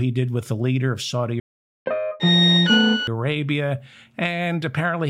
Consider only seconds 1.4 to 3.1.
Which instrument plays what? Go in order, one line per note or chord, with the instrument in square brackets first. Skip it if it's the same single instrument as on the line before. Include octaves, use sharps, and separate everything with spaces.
[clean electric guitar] C5 D#5
[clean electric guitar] F3 [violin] A#6
[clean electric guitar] A3 B3 [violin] F#6